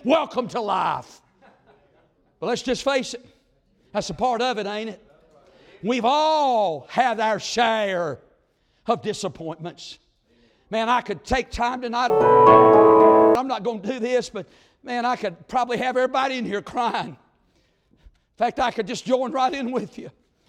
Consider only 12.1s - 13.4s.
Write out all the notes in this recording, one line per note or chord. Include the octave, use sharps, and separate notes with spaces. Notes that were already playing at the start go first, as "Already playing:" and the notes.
Already playing: D3 F#3 D4 A4
B2 B4
A2 C#5
G#3
A2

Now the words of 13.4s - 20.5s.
I'm not going to do this, but man, I could probably have everybody in here crying. In fact, I could just join right in with you